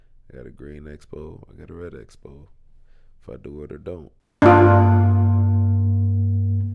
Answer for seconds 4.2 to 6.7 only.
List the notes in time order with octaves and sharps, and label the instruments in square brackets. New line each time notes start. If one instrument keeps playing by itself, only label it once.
[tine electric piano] G2 A#3 [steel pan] D4 F4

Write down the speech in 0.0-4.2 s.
I got a green expo, I got a red expo. If I do it or don't,